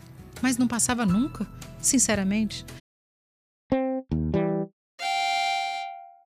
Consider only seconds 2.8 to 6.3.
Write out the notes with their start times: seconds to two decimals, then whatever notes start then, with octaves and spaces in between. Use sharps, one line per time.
3.72 C4
4.12 D#2
4.34 E3 G3
4.99 F5 G5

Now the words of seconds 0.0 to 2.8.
Mas não passava nunca. Sinceramente,